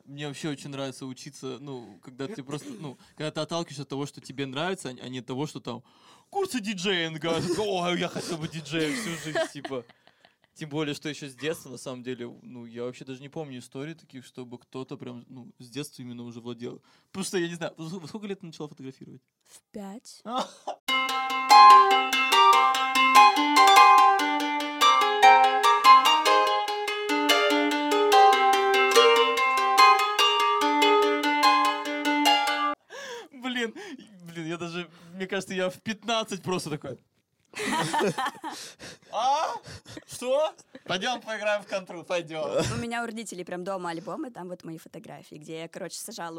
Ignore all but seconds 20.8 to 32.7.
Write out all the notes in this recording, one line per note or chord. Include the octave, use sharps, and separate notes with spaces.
C4
C4
C4
G4 G#5 C6
G4
C4
C4
G4 A#5 D6
C4
C4
C4
G4 G#5 C6
D4
G4 C6
D6
G4 G#5 C6
G4
D4
D4
D4
C4 A#5 D6
G#4
C4 G5 A#5
G#4
C4 A#5 D6
C4 G#5 C6
D#4 A#5 D6
G#4 C5 D#5
G#4
G#4
G#4
D4
G#4 D5 F5
D4
D4
G#4
G4 C5
C4
G4
C4
C5
C4 A#4 D5
C4
C4
G4
G#4 G#5 C6
G#4
G#4 A#5 D6
G#4
D4
G#4
D4
D4
D4 G#5 C6
G#4
D4
D4
D4 F5 G#5
D4